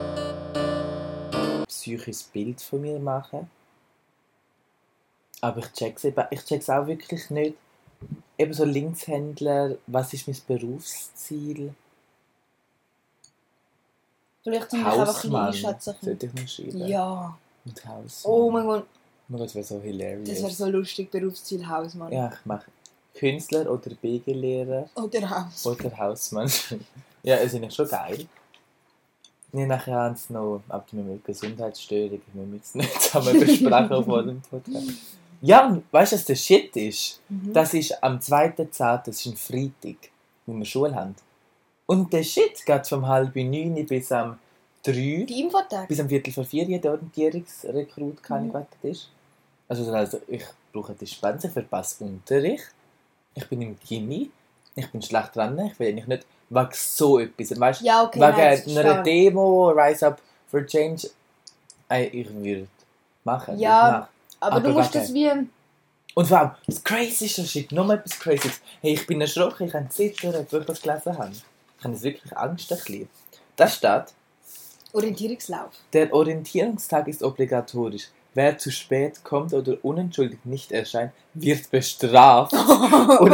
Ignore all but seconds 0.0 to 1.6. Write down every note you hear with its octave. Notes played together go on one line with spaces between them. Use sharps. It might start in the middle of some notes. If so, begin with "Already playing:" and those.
Already playing: F2 D3
D4
F2 D3 D4
D2 C3 D#3 G4
A4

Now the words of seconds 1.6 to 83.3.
psychisches Bild von mir machen. Aber ich check's eben, ich check's auch wirklich nicht. Eben so Linkshändler, was ist mein Berufsziel? Vielleicht sind wir einfach ein einschätzen. Sollte ich noch schreiben? Ja. Und Hausmann. Oh mein Gott, das wäre so hilarious. das wäre so lustig, Berufsziel Hausmann. Ja, ich mache Künstler oder BG-Lehrer Oder Haus. oder Hausmann. ja, das ist eigentlich schon geil. Nee, nachher haben sie noch, aber wir mit Gesundheitsstörungen, wir müssen es nicht zusammen besprechen vor dem Podcast. Ja, und weißt du, was der Shit ist? Mhm. Das ist am 2.10., das ist ein Freitag, wo wir Schule haben. Und der Shit geht vom halb neun bis am 3, Die Infotage. bis am Viertel vor vier, der Orientierungsrekrut, keine Mhm. Das ist. Also, also ich brauche Dispense, ich verpasse Unterricht, ich bin im Gimmi, ich bin schlecht dran, ich will eigentlich nicht wegen so etwas, weißt Ja, okay, das wegen einer. Demo, Rise Up for Change, ey, ich würde machen. Ja. ich mach. Aber, du aber musst das wie... Und vor allem, das Crazyste Shit, noch mal etwas Crazyes. Hey, ich bin erschrocken, ich habe zittern, wo ich das gelesen habe. Ich habe wirklich Angst ein bisschen. Da steht, Orientierungslauf. der Orientierungstag ist obligatorisch. Wer zu spät kommt oder unentschuldigt nicht erscheint, wird bestraft und